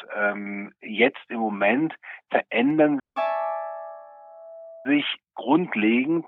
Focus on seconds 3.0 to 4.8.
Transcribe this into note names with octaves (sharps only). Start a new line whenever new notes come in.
D5 E5 G#5 A5 C#6 D6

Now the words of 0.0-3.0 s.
ähm, jetzt im Moment verändern